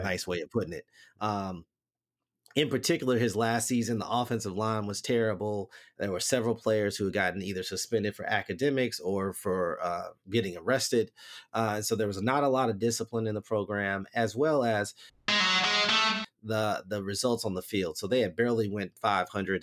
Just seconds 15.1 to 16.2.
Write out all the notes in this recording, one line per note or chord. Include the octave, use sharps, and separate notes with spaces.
G#3
F#3
G#3
A3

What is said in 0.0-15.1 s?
nice way of putting it. Um, in particular, his last season, the offensive line was terrible. There were several players who had gotten either suspended for academics or for uh, getting arrested. Uh, and so there was not a lot of discipline in the program, as well as